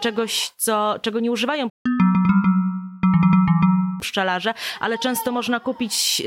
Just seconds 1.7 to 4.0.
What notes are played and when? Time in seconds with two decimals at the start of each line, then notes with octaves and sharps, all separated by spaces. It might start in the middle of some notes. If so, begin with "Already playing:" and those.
1.85 B3
2.00 F#3
2.15 F#3
2.25 F#3
2.29 G3
2.44 F#3
3.03 F#3
3.14 E3
3.23 F#3
3.33 F#3
3.48 E3
3.62 F#3